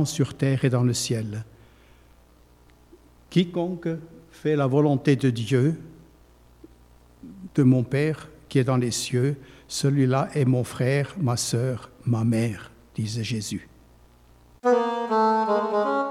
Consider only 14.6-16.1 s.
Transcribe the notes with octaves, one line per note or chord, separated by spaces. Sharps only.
B3
A#3
A3
G#3
A#3
A3
G#3
C#4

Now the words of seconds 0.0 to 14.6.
sur terre et dans le ciel. Quiconque fait la volonté de Dieu de mon Père qui est dans les cieux, celui-là est mon frère, ma sœur, ma mère, disait Jésus.